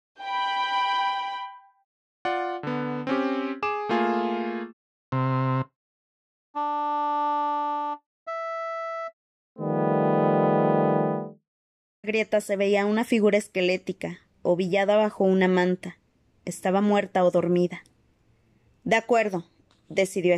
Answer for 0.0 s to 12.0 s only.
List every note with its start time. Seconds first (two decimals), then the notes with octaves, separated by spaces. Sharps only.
0.22 G5 B5
2.25 F4 D5 F#5
2.63 D3 B3
3.07 C4 C#4 G4
3.63 G#4 D6 E7
3.89 A3 A#3 F4 G#4
5.12 C3
6.55 D4
8.27 E5
9.59 D#3 F3 G3 A3 B3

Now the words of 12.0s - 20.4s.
grieta se veía una figura esquelética, ovillada bajo una manta. Estaba muerta o dormida. De acuerdo, decidió